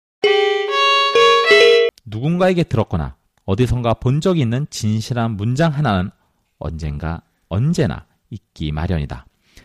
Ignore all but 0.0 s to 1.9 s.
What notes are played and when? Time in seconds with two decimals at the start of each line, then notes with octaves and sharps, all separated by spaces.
0.24 G4 G#4
0.70 C#5
1.15 A#4 C#5
1.46 G#4 E5
1.60 A#4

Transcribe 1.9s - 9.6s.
누군가에게 들었거나 어디선가 본 적이 있는 진실한 문장 하나는 언젠가 언제나 있기 마련이다.